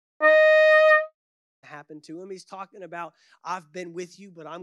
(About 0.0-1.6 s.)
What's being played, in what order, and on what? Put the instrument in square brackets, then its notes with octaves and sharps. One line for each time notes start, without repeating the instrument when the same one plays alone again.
[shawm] D#5